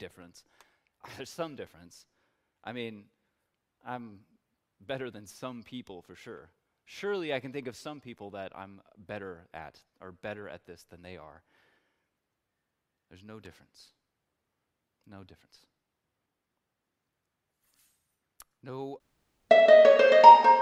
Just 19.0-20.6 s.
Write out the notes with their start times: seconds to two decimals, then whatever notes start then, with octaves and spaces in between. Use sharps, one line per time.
19.51 E5
19.68 D#5
19.85 C#5
19.99 C5
20.12 D#5
20.24 A#5
20.44 C5